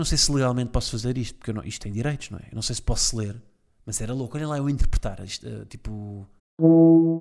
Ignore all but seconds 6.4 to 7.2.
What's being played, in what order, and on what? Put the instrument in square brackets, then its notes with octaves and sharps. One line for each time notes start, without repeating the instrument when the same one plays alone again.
[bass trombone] E3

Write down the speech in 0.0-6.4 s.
não sei se legalmente posso fazer isto, porque não- isto tem direitos, não é? Eu não sei se posso ler. Mas era louco. Olhem lá eu interpretar. Isto, eh, tipo,